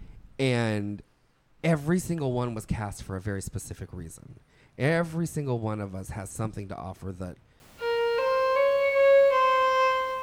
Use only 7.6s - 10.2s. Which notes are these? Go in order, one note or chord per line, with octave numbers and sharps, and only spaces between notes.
A#4
C5
C#5
C#5
C5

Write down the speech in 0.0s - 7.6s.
and every single one was cast for a very specific reason. Every single one of us has something to offer that